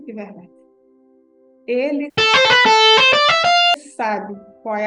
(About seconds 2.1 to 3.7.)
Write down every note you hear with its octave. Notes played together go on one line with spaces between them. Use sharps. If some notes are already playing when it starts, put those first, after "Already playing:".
A4
C5
A4
B4
A4
C5
D5
E5
F5